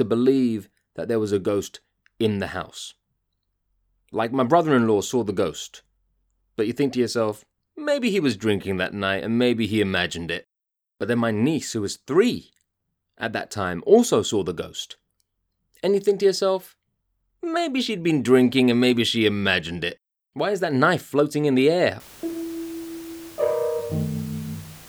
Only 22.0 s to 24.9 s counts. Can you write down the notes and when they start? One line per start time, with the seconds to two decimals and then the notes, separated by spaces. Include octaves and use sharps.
22.23 E4
23.38 A#4 B4 D5 D#5
23.90 F#2 D#3 A3